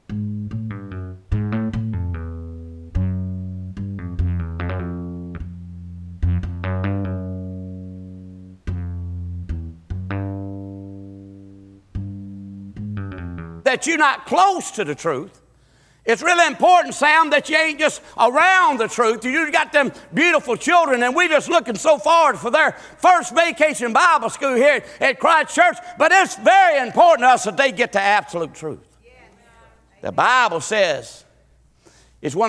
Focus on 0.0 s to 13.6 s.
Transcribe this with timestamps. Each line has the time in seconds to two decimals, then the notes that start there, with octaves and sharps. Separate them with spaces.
0.09 G#2
0.51 A2
0.70 G2
0.91 F#2
1.32 G#2
1.52 A2
1.73 A2
1.93 F2
2.14 E2
2.95 F#2
3.77 G2
3.98 F2
4.19 F2
4.39 E2
4.59 F2
4.69 F#2
4.79 F2
5.34 E2
5.40 F2
6.23 F2
6.43 F2
6.63 F#2
6.84 G2
7.04 F#2
8.67 F2
9.49 E2
9.90 F#2
10.10 G2
11.95 G2
12.76 G#2
12.97 G2
13.11 F#2
13.18 F2
13.38 E2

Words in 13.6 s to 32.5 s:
that you're not close to the truth. It's really important, Sam, that you ain't just around the truth. You've got them beautiful children, and we're just looking so forward for their first vacation Bible school here at Christ Church. But it's very important to us that they get the absolute truth. The Bible says, it's one